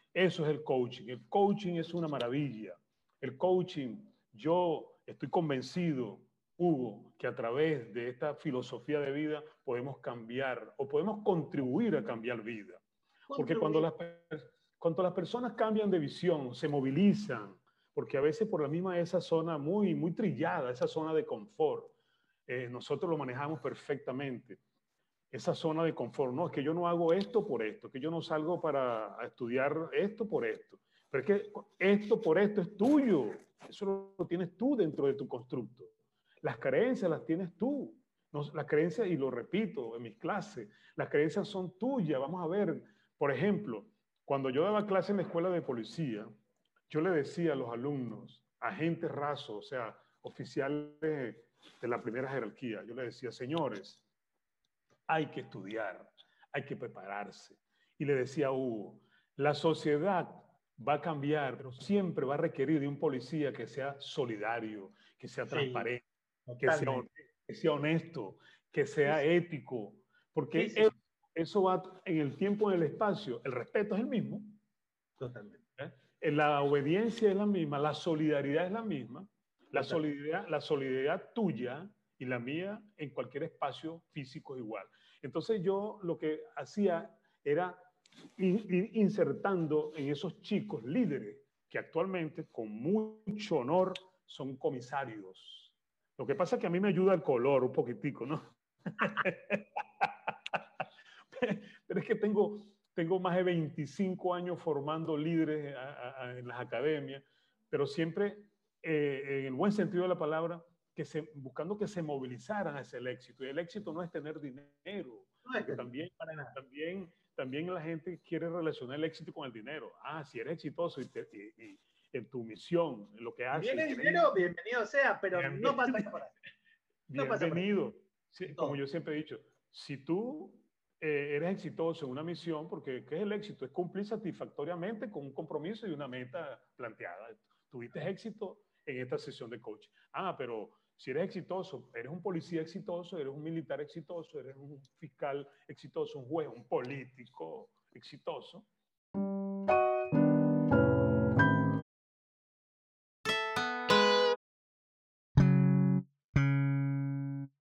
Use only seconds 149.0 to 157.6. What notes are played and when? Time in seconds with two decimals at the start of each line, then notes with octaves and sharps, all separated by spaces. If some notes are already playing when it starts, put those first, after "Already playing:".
149.14 G3
149.67 F#4 D#5 F#5 C#6 D#7
150.12 D#3 G3 B3 D4
150.71 F1 A2 C#4 E4 B4 F6
151.36 A1 D#3 C4 B5 G6
153.25 A4 E5
153.56 B3
153.90 G#3 B4
155.37 C#3 F#3
156.36 C#3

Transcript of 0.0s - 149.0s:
Eso es el coaching. El coaching es una maravilla. El coaching, yo estoy convencido, Hugo, que a través de esta filosofía de vida podemos cambiar o podemos contribuir a cambiar vida. Porque cuando las, cuando las personas cambian de visión, se movilizan, porque a veces por la misma esa zona muy, muy trillada, esa zona de confort, eh, nosotros lo manejamos perfectamente esa zona de confort. No, es que yo no hago esto por esto, que yo no salgo para estudiar esto por esto. Pero es que esto por esto es tuyo. Eso lo tienes tú dentro de tu constructo. Las creencias las tienes tú. las creencias, y lo repito en mis clases, las creencias son tuyas. Vamos a ver, por ejemplo, cuando yo daba clase en la escuela de policía, yo le decía a los alumnos, agentes rasos, o sea, oficiales de la primera jerarquía, yo le decía, señores, hay que estudiar, hay que prepararse. Y le decía a Hugo, la sociedad va a cambiar, pero siempre va a requerir de un policía que sea solidario, que sea transparente, que, sea, honesto, que sea ético, porque eso, va en el tiempo, en el espacio, el respeto es el mismo. Totalmente. ¿Eh? La obediencia es la misma, la solidaridad es la misma, la solidaridad, la solidaridad tuya y la mía en cualquier espacio físico igual. Entonces yo lo que hacía era ir, insertando en esos chicos líderes que actualmente con mucho honor son comisarios. Lo que pasa es que a mí me ayuda el color un poquitico, ¿no? Pero es que tengo, tengo más de 25 años formando líderes en las academias, pero siempre, eh, en el buen sentido de la palabra, buscando que se movilizaran hacia el éxito. Y el éxito no es tener dinero. también, también, también la gente quiere relacionar el éxito con el dinero. Ah, si eres exitoso y, en tu misión, en lo que haces. Viene dinero, bienvenido sea, pero no pasa por ahí. bienvenido. como yo siempre he dicho, si tú eh, eres exitoso en una misión, porque ¿qué es el éxito? Es cumplir satisfactoriamente con un compromiso y una meta planteada. Tuviste éxito en esta sesión de coach. Ah, pero si eres exitoso, eres un policía exitoso, eres un militar exitoso, eres un fiscal exitoso, un juez, un político exitoso,